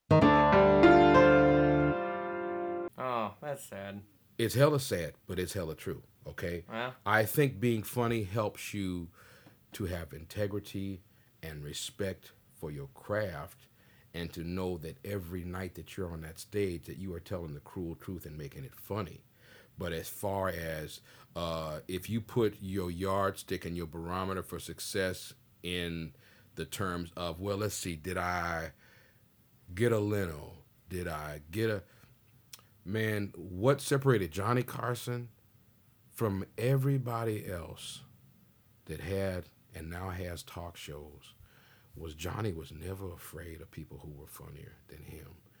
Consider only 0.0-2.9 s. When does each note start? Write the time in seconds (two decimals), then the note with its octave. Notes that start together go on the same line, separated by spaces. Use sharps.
0.11 D#3
0.21 D2 D3 D4
0.52 G3
0.83 F4
1.14 C5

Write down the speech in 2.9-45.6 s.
Oh, that's sad. It's hella sad, but it's hella true. Okay. Well. I think being funny helps you to have integrity and respect for your craft and to know that every night that you're on that stage that you are telling the cruel truth and making it funny but as far as uh, if you put your yardstick and your barometer for success in the terms of well let's see did i get a leno did i get a man what separated johnny carson from everybody else that had and now has talk shows was Johnny was never afraid of people who were funnier than him,